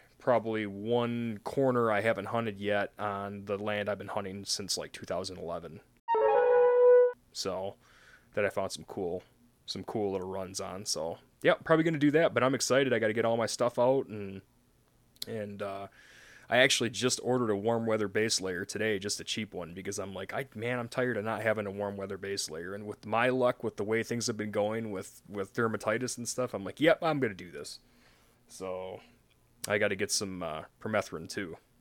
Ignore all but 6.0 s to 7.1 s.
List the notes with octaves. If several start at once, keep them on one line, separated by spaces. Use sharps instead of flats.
A#5
A4
C#5
G#5
B4